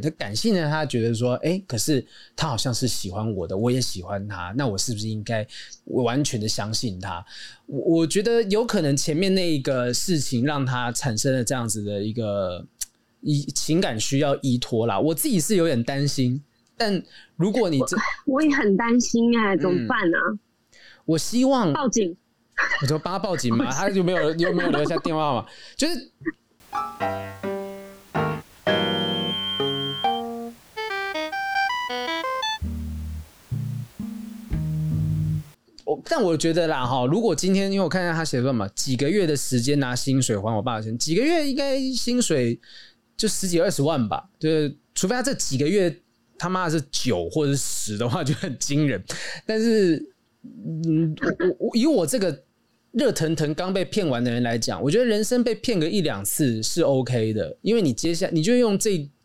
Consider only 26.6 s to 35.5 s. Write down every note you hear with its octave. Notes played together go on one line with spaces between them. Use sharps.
G#5 D6 E6
G2 E5 G5
G3
G#1 D#2 A3 A#3 A#4
G2 E3 F#3 A#3 D#5 G#6 G7
C#3 G#4
A#3 G5
A4
G4
D#4
G5
G5
B5
B3
E4
C5
A5
D#2 G3 A#3
A#2 D3 G#3
G#3 A#3
D#2 D#3
A1 G2 A#3